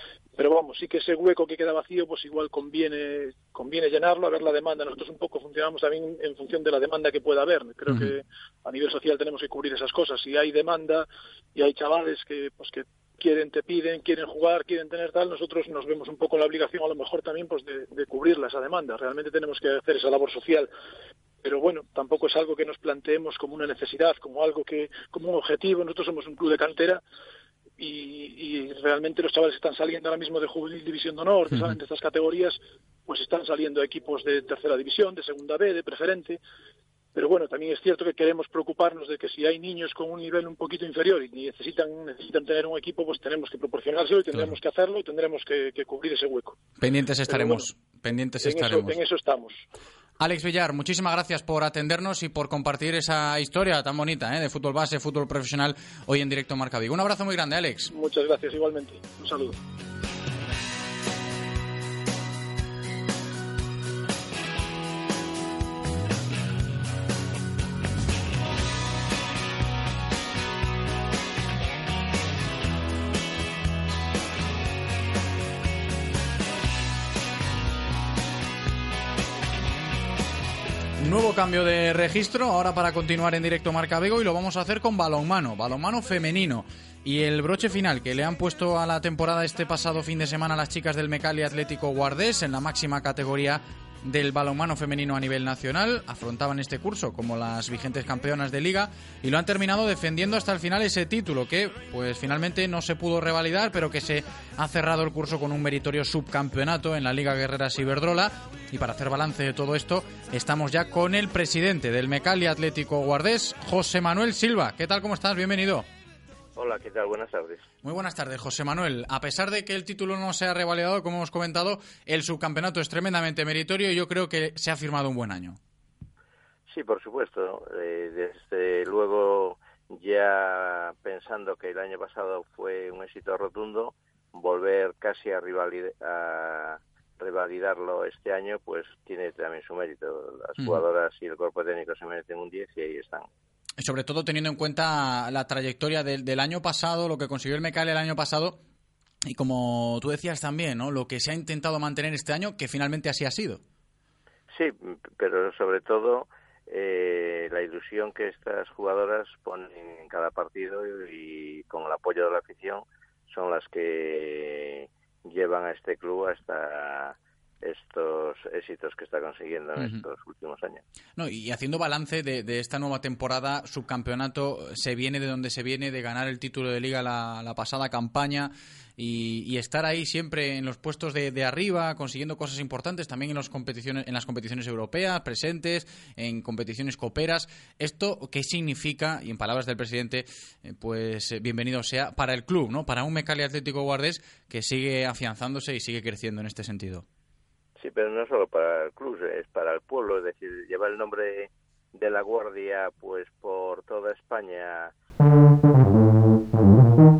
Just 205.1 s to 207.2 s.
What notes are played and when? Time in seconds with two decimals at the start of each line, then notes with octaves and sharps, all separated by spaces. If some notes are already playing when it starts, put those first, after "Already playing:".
205.20 D3
205.63 D3
205.74 C3
205.83 G2
205.94 A2
206.53 A2
206.63 G2
206.73 A2
206.78 C3
206.83 A#2
206.98 D#3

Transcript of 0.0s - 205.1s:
pero vamos, sí que ese hueco que queda vacío, pues igual conviene, conviene llenarlo, a ver la demanda. Nosotros un poco funcionamos también en función de la demanda que pueda haber. Creo que a nivel social tenemos que cubrir esas cosas. Si hay demanda y hay chavales que, pues que quieren, te piden, quieren jugar, quieren tener tal, nosotros nos vemos un poco en la obligación a lo mejor también pues de, de cubrirla esa demanda. Realmente tenemos que hacer esa labor social pero bueno, tampoco es algo que nos planteemos como una necesidad, como algo que, como un objetivo. Nosotros somos un club de cantera y, y realmente los chavales que están saliendo ahora mismo de Juvenil División de Honor, que salen de estas categorías, pues están saliendo equipos de tercera división, de segunda B, de preferente. Pero bueno, también es cierto que queremos preocuparnos de que si hay niños con un nivel un poquito inferior y necesitan, necesitan tener un equipo, pues tenemos que proporcionárselo y tendremos que hacerlo y tendremos que, que cubrir ese hueco. Pendientes estaremos. Pendientes En eso, estaremos. en eso estamos. Alex Villar, muchísimas gracias por atendernos y por compartir esa historia tan bonita ¿eh? de fútbol base, fútbol profesional hoy en directo Marca Vigo. Un abrazo muy grande, Alex. Muchas gracias igualmente. Un saludo. Nuevo cambio de registro, ahora para continuar en directo Marca Vigo y lo vamos a hacer con balonmano, balonmano femenino. Y el broche final que le han puesto a la temporada este pasado fin de semana las chicas del Mecali Atlético Guardés en la máxima categoría del balonmano femenino a nivel nacional. Afrontaban este curso como las vigentes campeonas de liga y lo han terminado defendiendo hasta el final ese título que pues finalmente no se pudo revalidar pero que se ha cerrado el curso con un meritorio subcampeonato en la Liga Guerreras Iberdrola. Y para hacer balance de todo esto estamos ya con el presidente del Mecali Atlético Guardés, José Manuel Silva. ¿Qué tal? ¿Cómo estás? Bienvenido. Hola, ¿qué tal? Buenas tardes. Muy buenas tardes, José Manuel. A pesar de que el título no se ha revalidado, como hemos comentado, el subcampeonato es tremendamente meritorio y yo creo que se ha firmado un buen año. Sí, por supuesto. Eh, desde luego, ya pensando que el año pasado fue un éxito rotundo, volver casi a, a revalidarlo este año, pues tiene también su mérito. Las jugadoras y el cuerpo técnico se merecen un 10 y ahí están. Sobre todo teniendo en cuenta la trayectoria del, año pasado, lo que consiguió el Mecali el año pasado y como tú decías también, ¿no? lo que se ha intentado mantener este año, que finalmente así ha sido. Sí, pero sobre todo eh, la ilusión que estas jugadoras ponen en cada partido y, con el apoyo de la afición son las que llevan a este club hasta estos éxitos que está consiguiendo en estos últimos años. No, y haciendo balance de, de esta nueva temporada, subcampeonato, se viene de donde se viene, de ganar el título de liga la, la pasada campaña y, y estar ahí siempre en los puestos de, de arriba, consiguiendo cosas importantes, también en, los competiciones, en las competiciones europeas, presentes, en competiciones coperas. ¿Esto qué significa? Y en palabras del presidente, eh, pues eh, bienvenido sea para el club, ¿no? Para un Mecali Atlético Guardés que sigue afianzándose y sigue creciendo en este sentido. Sí, pero no solo para el club, es para el pueblo, es decir, lleva el nombre de la Guardia pues por toda España